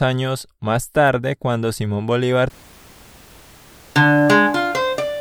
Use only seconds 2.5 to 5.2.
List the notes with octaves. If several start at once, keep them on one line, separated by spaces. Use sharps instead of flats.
D3
G#3
F4
C5
D5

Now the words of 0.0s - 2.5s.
años más tarde cuando Simón Bolívar